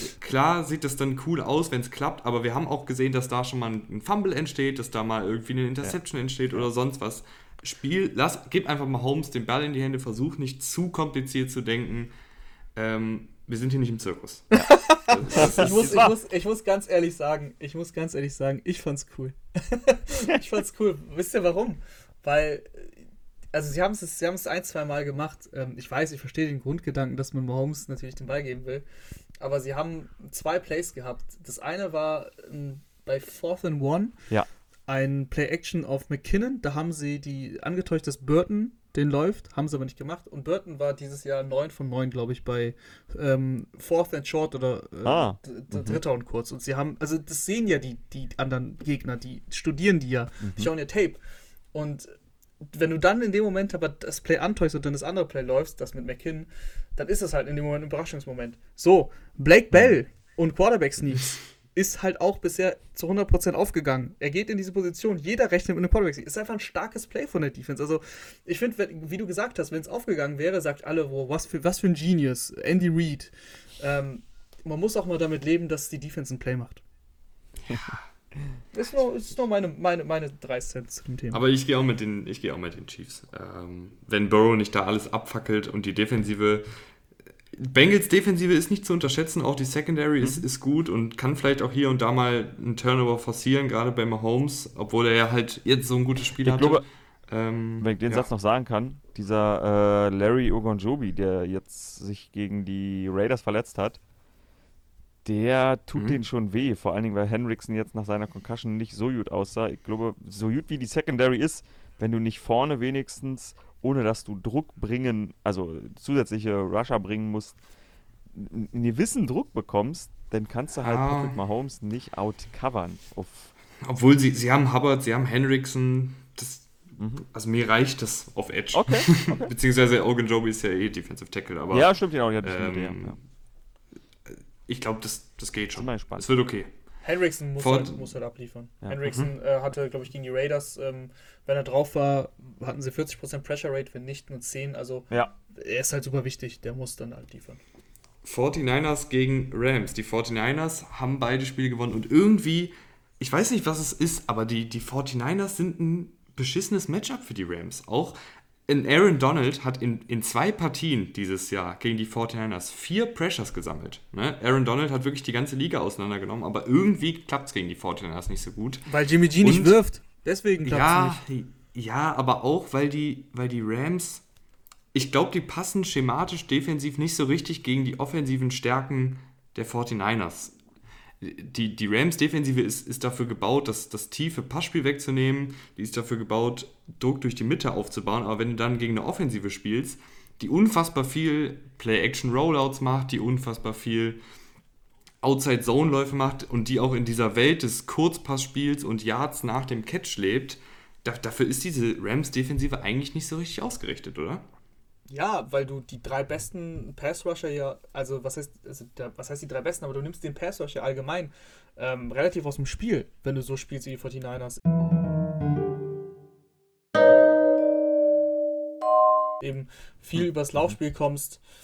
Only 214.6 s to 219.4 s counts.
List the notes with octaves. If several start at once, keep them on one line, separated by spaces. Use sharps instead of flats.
E3
A5
E3
D#3
D3
G4
D#4 B4 C#5
D5
D#5 F#5 C6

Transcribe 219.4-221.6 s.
Eben viel mhm. übers Laufspiel kommst,